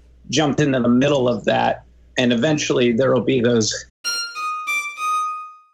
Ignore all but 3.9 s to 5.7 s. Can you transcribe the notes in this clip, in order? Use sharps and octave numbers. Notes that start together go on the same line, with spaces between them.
F6
D#6
D6
D#6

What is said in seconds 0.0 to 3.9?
jumped into the middle of that and eventually there will be those